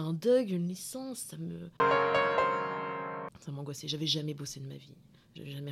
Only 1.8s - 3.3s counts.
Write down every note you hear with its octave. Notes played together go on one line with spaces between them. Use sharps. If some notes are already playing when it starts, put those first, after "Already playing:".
Already playing: G#1 F#2 C#3 G#4 A#4 C5
C#5
C#5
C5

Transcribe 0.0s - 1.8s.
un DUG, une licence, ça me,